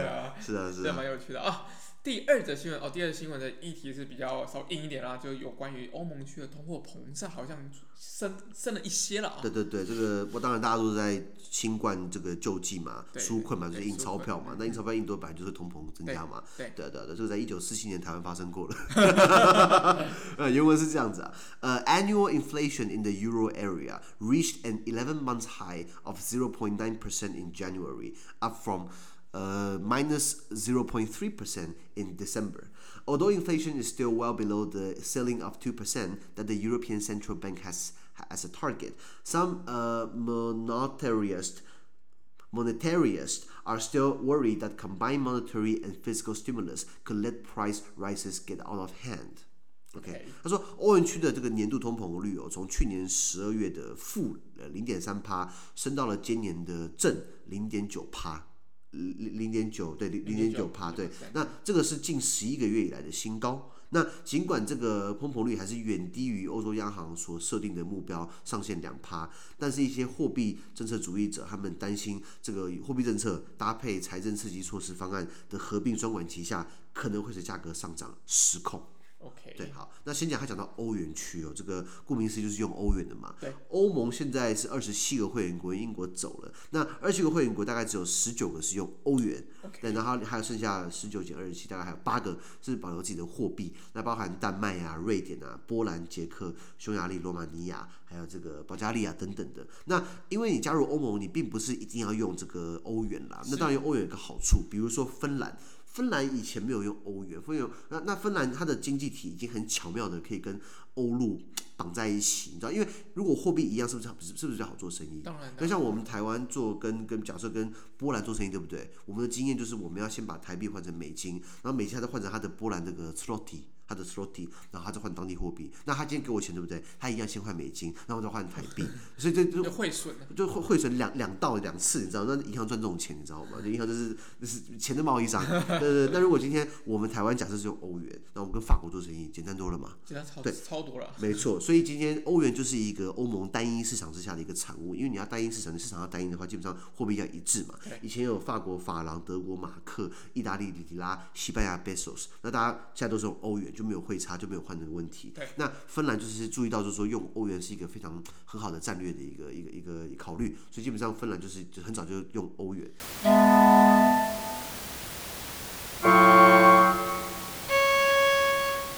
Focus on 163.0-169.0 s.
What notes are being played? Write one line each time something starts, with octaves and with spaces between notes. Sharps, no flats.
G#3 B3 E5 A5
A2 F#3 F4 F5 G5 C#6
C#5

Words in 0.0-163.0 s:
对啊，是啊，是啊，蛮有趣的啊。第二则新闻哦，第二则新闻的议题是比较稍硬一点啦，就有关于欧盟区的通货膨胀好像升升了一些了啊。对对对，这个我当然大家都在新冠这个救济嘛，纾困嘛，就是印钞票嘛。那印钞票印多，本来就是通膨增加嘛。对对对，这个在一九四七年台湾发生过了。呃，原文是这样子啊，呃，annual inflation in the euro area reached an eleven month high of zero point nine percent in January, up from Uh, minus 0.3% in December. Although inflation is still well below the ceiling of 2% that the European Central Bank has as a target, some uh, monetarists monetarists are still worried that combined monetary and fiscal stimulus could let price rises get out of hand. OK，他说欧元区的这个年度通膨率哦，从去年十二月的负 零点三趴升到了今年的正零点九趴。零零点九对零零点九趴对，那这个是近十一个月以来的新高。那尽管这个通膨率还是远低于欧洲央行所设定的目标上限两趴，但是一些货币政策主义者他们担心这个货币政策搭配财政刺激措施方案的合并双管齐下，可能会使价格上涨失控。OK，对，好，那先讲他讲到欧元区哦，这个顾名思义就是用欧元的嘛。对，欧盟现在是二十七个会员国，英国走了，那二十七个会员国大概只有十九个是用欧元.对，然后还有剩下十九减二十七，大概还有八个是保留自己的货币，那包含丹麦啊、瑞典啊、波兰、捷克、匈牙利、罗马尼亚，还有这个保加利亚等等的。那因为你加入欧盟，你并不是一定要用这个欧元啦，那当然用欧元有个好处，比如说芬兰。芬兰以前没有用欧元，芬兰那那芬兰它的经济体已经很巧妙的可以跟欧陆绑在一起，你知道？因为如果货币一样，是不是是是不是比较好做生意？当然，那像我们台湾做跟跟假设跟波兰做生意，对不对？我们的经验就是我们要先把台币换成美金，然后美金再换成它的波兰这个 zloty 他的 zloty 然后他再换当地货币。那他今天给我钱，对不对？他一样先换美金，然后再换台币，所以这就汇损，就汇汇损两两道两次，你知道？那银行赚这种钱，你知道吗？银行就是就是钱的贸易商。对对对。那如果今天我们台湾假设是用欧元，那我们跟法国做生意，简单多了嘛？简单超对超多了。没错，所以今天欧元就是一个欧盟单一市场之下的一个产物，因为你要单一市场，你市场要单一的话，基本上货币要一致嘛。以前有法国法郎、德国马克、意大利里拉、西班牙 pesos，那大家现在都是用欧元，就没有汇差，就没有。换的问题，那芬兰就是注意到，就是说用欧元是一个非常很好的战略的一个一个一个考虑，所以基本上芬兰就是就很早就用欧元。